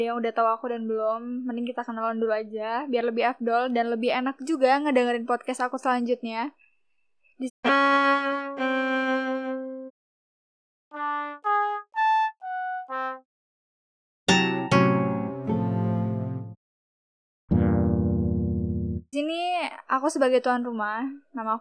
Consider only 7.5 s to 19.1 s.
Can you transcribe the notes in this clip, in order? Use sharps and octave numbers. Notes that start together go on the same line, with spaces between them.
C#4
C4
D4
G#4
A5
F#5
C4
C3 F#3 E4 G4 A5 A#5
A2 C3 F#3 C#4
A2 F3 A3 A4
E2 G2 A#2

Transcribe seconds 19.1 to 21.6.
sini aku sebagai tuan rumah, nama